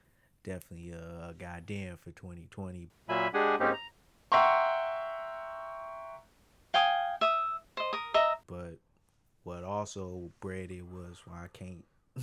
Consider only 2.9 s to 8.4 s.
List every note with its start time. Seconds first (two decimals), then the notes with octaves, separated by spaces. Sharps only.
3.09 A#2 F#3 A#3 E5 G#5 B5
3.34 G#3 D4 G4 G#4 F#5 G#5
3.60 G#2 A#3 C4 C#4 D#4 G4
3.73 A#5
4.32 E5 F#5 G5 A#5 C6 C#6
6.74 F5 G5 G#5 D#6
7.21 E5 D#6
7.77 C5 D#5
7.93 A#4 D#6
8.14 D#5 E5 A#5